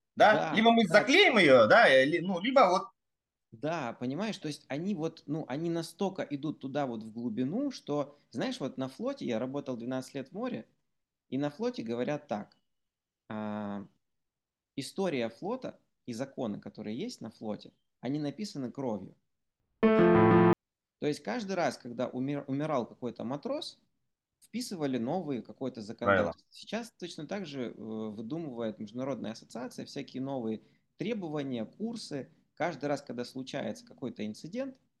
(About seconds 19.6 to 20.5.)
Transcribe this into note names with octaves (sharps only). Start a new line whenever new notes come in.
A3
F3
A2
F3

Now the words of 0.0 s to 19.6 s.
Да? да либо мы да. заклеим ее, да, ну, либо вот да, понимаешь, то есть они вот, ну, они настолько идут туда вот в глубину, что, знаешь, вот на флоте, я работал 12 лет в море, и на флоте говорят так, а, история флота и законы, которые есть на флоте, они написаны кровью.